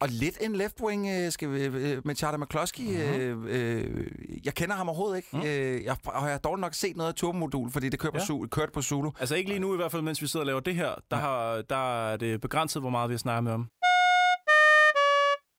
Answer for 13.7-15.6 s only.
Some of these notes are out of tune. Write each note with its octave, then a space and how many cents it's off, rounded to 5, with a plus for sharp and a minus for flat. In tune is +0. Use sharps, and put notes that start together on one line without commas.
F#5 -40
D#5 -35
C#5 +45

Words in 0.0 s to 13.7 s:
Og lidt en left wing øh, skal vi, øh, med Charlie McCloskey. Øh, øh, jeg kender ham overhovedet ikke. Øh, jeg, og jeg har dårligt nok set noget af turbomodul, fordi det kører på, Ja. Zulu, kørte på Zulu. Altså ikke lige nu i hvert fald, mens vi sidder og laver det her. Der, har, der er det begrænset, hvor meget vi har snakket med ham.